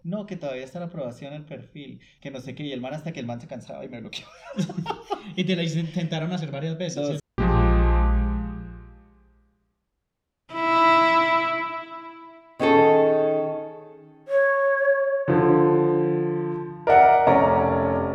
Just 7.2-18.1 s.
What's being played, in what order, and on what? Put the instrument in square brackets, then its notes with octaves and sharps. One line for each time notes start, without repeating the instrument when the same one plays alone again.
[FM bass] A#1 [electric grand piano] F3 G#3 G4
[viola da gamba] E4
[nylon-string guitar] D#3 C#4 G#4 A4
[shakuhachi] C#5
[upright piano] D3 F3
A#4 D5 E5 F#5
F1 C#4 D5 A#5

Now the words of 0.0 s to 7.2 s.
No, que todavía está en aprobación el perfil, que no sé qué, y el man hasta que el man se cansaba y me bloqueó. Y te la intentaron hacer varias veces.